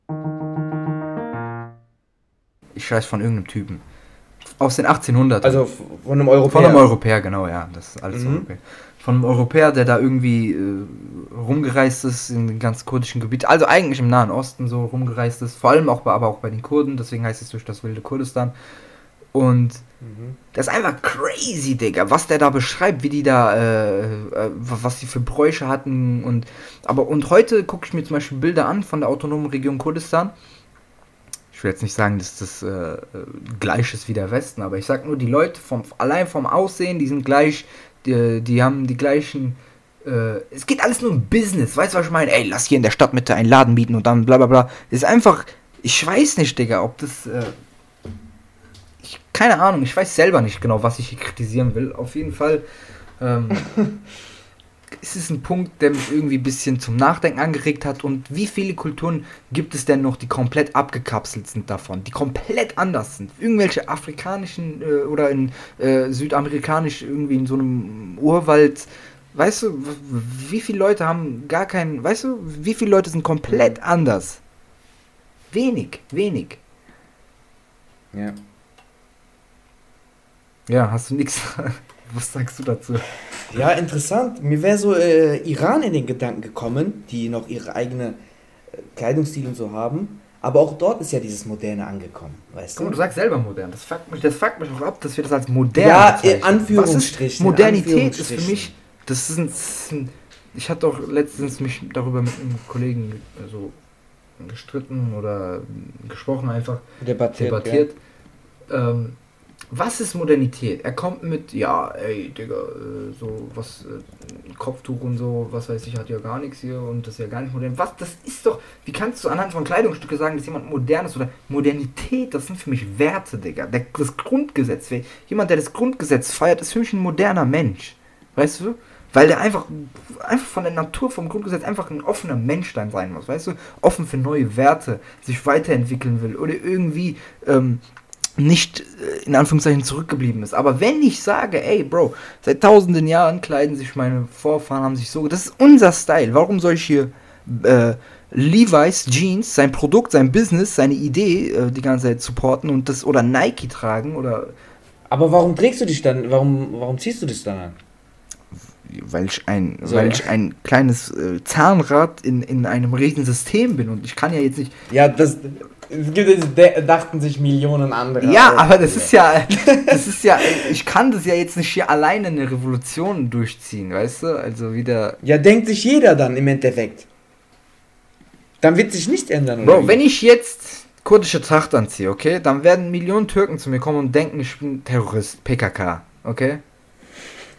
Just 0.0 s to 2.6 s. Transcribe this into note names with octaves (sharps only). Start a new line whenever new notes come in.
D#3
D#3
D#3
D#3
D#3
D#3
D#4
A#3
A#2